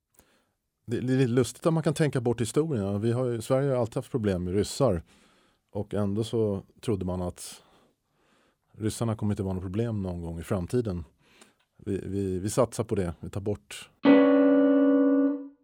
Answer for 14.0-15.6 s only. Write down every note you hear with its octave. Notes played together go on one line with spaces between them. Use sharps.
C#4 D4 B4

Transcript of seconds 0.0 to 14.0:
Det är lite lustigt att man kan tänka bort historien. Vi har ju, Sverige har alltid haft problem med ryssar och ändå så trodde man att ryssarna kommer inte vara något problem någon gång i framtiden. Vi, vi, vi satsar på det, vi tar bort